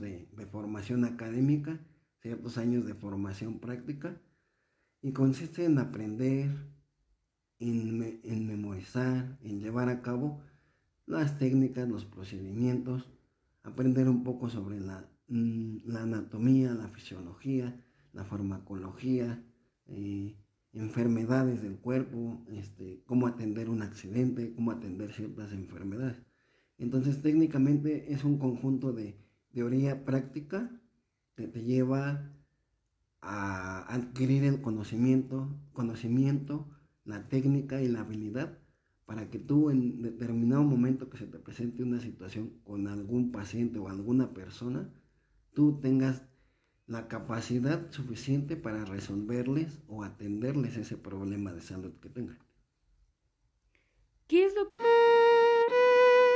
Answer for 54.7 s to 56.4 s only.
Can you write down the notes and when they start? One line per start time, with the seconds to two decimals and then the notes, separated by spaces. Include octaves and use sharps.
54.82 A#4
55.71 B4